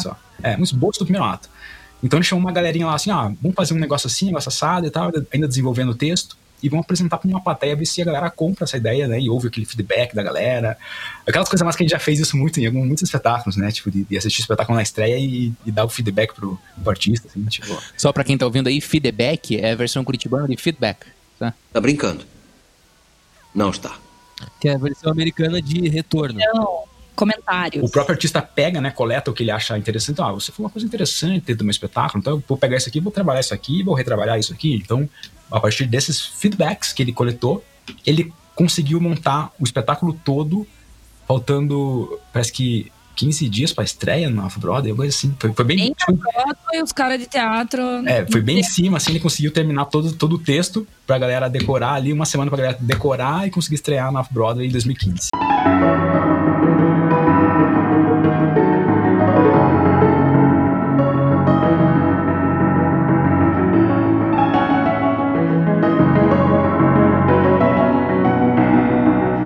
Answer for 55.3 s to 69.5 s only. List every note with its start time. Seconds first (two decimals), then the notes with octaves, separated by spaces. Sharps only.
55.33 B5
55.41 A5
55.50 G#5
55.58 F#5
55.65 F#2 E5
55.81 E3 C#5
55.98 F#2
56.13 G#1 D#5
56.30 F#2
56.46 G#1
56.62 E3
56.79 E3
56.95 G#1
57.11 G#1 B4
57.27 F#2
57.43 G#1
57.59 D#3
57.75 G#2
57.92 D#3
58.07 D#3
58.24 D#3
58.40 D#3
58.56 F#3 A4
58.72 F#3
58.88 G#2
59.04 F#3
59.19 G#2 D#5
59.27 C#5
59.36 D#3 B4
59.45 A4
59.53 F#1 G#4
59.70 F#2
59.85 F#1 G#4
60.01 F#1 A4
60.18 C#3
60.34 F#1
60.50 C#3
60.66 F#2
60.82 C#3
60.99 C#3 C#5
61.14 C#3
61.31 F#1
61.47 F#1 D#5
61.63 E3
61.79 F#1
61.95 F#2
62.11 F#2
62.28 F#2
62.44 F#1
62.60 F#1
62.76 E3
62.92 F#1
63.08 F#1
63.25 F#2
63.41 A1
63.57 F#3
63.73 A2
63.89 C#4
64.05 A2
64.21 A1
64.33 A5
64.38 C#4 G#5
64.54 C#4 F#5
64.70 C#4 F#5
64.86 C#4 E5
65.02 C#4
65.18 C#4
65.35 E3
65.50 E3
65.67 G#3
65.83 E3 D#5
65.99 F#1
66.15 G#3
66.31 F#1 C#5
66.47 G#3
66.64 F#2
66.79 F#1
66.95 G#3
67.13 F#1
67.28 F#3 B4
67.44 F#3 C#5
67.60 B2 E5
67.77 C#4
67.93 C#4
68.09 F#3
68.25 B2 F#5
68.41 B2
68.57 B1
68.73 B2
68.89 B1
69.06 B1
69.21 F#3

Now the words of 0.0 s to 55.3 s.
só. É, um esboço do primeiro ato. Então ele chamou uma galerinha lá assim, ah, vamos fazer um negócio assim, um negócio assado e tal, ainda desenvolvendo o texto, e vamos apresentar para uma plateia, ver se a galera compra essa ideia, né, e ouve aquele feedback da galera. Aquelas coisas mais que a gente já fez isso muito em alguns, muitos espetáculos, né, tipo, de, de assistir o espetáculo na estreia e, e dar o feedback pro, pro artista, assim, tipo... Só pra quem tá ouvindo aí, feedback é a versão curitibana de feedback. Tá? Tá brincando? Não está. Que é a versão americana de retorno. Então, comentários. O próprio artista pega, né, coleta o que ele acha interessante. Ah, você falou uma coisa interessante dentro do meu espetáculo, então eu vou pegar isso aqui, vou trabalhar isso aqui, vou retrabalhar isso aqui. Então, a partir desses feedbacks que ele coletou, ele conseguiu montar o espetáculo todo, faltando, parece que 15 dias pra estreia no Off-Broadway, coisa assim. Foi, foi bem... Broadway, os caras de teatro. É, foi bem em cima, assim, ele conseguiu terminar todo, todo o texto pra galera decorar ali, uma semana pra galera decorar e conseguir estrear no Off-Broadway em 2015.